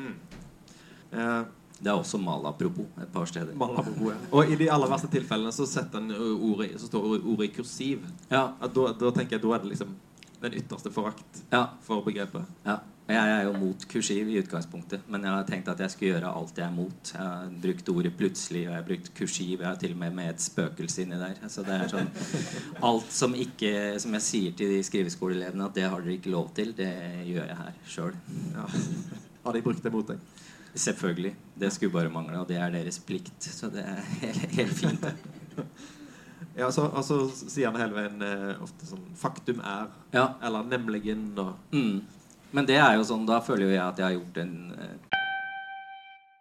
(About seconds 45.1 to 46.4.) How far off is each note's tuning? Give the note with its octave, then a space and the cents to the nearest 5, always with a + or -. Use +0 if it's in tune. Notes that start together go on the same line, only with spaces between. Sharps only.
G5 -15